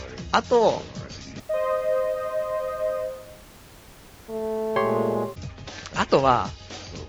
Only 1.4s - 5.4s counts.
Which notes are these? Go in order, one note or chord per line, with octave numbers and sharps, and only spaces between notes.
C5 D#5
A3
A#2 G#3 G4 C#5 C6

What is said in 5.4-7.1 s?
あとは、